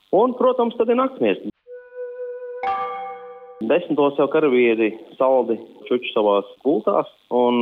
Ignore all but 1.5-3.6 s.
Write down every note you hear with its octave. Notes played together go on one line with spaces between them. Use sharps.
B4
G5 D6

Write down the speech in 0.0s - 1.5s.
Un, protams, tad ir naktsmiegs.